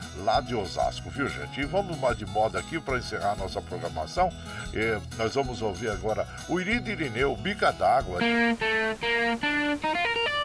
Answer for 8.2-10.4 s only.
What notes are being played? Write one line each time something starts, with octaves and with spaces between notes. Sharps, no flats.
A#3
A3
A#3
D4
D#4
F4
A#4
A#4
D5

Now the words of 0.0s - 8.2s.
lá de Osasco, viu, gente? E vamos mais de moda aqui para encerrar nossa programação. E nós vamos ouvir agora o Irido Irineu, Bica d'Água.